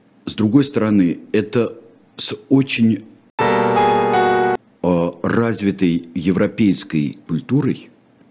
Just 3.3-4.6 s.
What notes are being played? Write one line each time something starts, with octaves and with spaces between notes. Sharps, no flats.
B2 G3 A#3 A4 A5
G#4 G#5
F#4 F#5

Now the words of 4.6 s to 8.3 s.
э, развитой европейской культурой